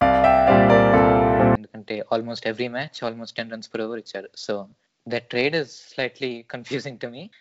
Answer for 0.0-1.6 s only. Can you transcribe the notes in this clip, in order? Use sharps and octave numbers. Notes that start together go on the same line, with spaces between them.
C2 D5 F5
E5 G5
A#2 G3 C4 D5 F5
A#4 D5
C2 F4 A4
A#2 G3 C4